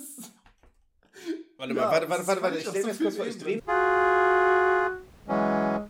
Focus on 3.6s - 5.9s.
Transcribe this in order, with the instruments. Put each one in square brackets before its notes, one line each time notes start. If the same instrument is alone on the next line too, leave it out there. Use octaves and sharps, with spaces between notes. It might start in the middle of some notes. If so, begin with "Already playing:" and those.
[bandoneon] F4 G#4 [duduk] F#4
[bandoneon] E3 F#3 C#4 [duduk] G#3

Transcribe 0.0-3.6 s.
Warte Ja, mal, warte, das warte, warte, warte, völlig ich drehe so kurz, ich Ebenen.